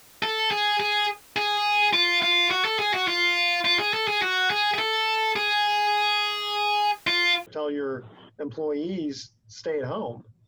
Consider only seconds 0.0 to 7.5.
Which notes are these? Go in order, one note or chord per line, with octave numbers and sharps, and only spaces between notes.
A4
G#4
G#4
G#4
F4
F4
F#4
A4
G#4
F#4
F4
F4
G#4
A4
G#4
F#4
G#4
G#4
A4
G#4
F4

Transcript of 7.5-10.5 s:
tell your employees stay at home